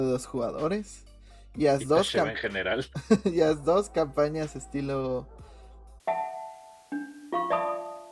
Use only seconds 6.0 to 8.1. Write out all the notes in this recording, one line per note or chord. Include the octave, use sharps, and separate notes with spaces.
E5 F#5 A5
D4
F4 F5 C#6
D5 E5 A5 B5 D#6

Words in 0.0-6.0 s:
de dos jugadores y haz Y dos, en general. y haz dos campañas estilo